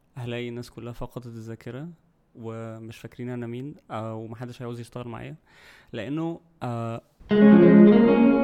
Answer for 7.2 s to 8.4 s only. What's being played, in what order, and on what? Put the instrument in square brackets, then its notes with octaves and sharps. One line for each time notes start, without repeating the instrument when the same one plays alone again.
[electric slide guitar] G#3
C#4
F3
G#3
G#3
A#3
C#4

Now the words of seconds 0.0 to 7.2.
هلاقي الناس كلها فقدت الذاكرة. ومش فاكرين أنا مين آه ومحدش هيعوز يشتغل معايا لأنه آه